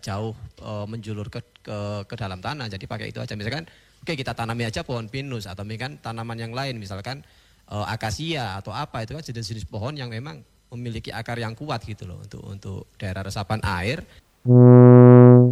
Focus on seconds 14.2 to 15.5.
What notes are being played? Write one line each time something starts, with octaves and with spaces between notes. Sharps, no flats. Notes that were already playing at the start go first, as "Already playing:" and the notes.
B2